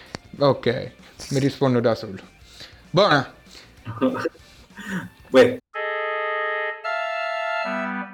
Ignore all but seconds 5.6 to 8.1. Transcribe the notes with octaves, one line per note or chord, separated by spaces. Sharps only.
G#4 A4 D#5
E5 F5 A5 F6
G3 B3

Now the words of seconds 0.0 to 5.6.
Ok, mi rispondo da solo. Buona. Beh,